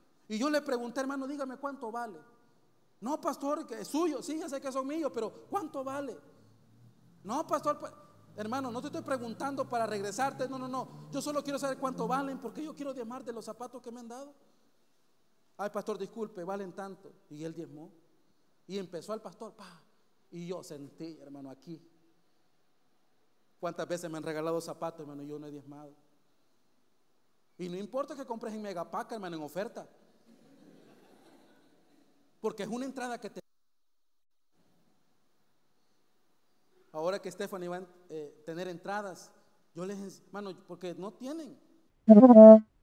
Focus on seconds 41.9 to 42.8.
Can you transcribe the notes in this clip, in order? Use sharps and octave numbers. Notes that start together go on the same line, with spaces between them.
A3
G#3
C4
B3
A3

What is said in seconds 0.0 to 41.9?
y yo le pregunté, hermano, dígame cuánto vale. No, pastor, que es suyo, sí, ya sé que son míos, pero ¿cuánto vale? No, pastor, hermano, no te estoy preguntando para regresarte, no, no, no. Yo solo quiero saber cuánto valen porque yo quiero diezmar de los zapatos que me han dado. Ay, pastor, disculpe, valen tanto. Y él diezmó. Y empezó al pastor, pa. Y yo sentí, hermano, aquí. ¿Cuántas veces me han regalado zapatos, hermano? Yo no he diezmado. Y no importa que compres en Megapac, hermano, en oferta. Porque es una entrada que te... Ahora que Stephanie va a eh, tener entradas, yo les, hermano, porque no tienen